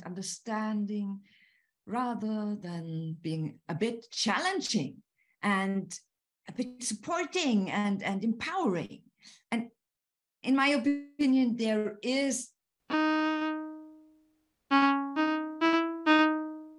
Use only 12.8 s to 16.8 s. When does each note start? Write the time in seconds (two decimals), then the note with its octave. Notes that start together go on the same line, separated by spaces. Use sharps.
12.90 D#4
14.71 C#4
15.16 D#4
15.61 E4
16.07 D#4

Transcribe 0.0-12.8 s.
understanding rather than being a bit challenging and a bit supporting and, and empowering. And in my opinion, there is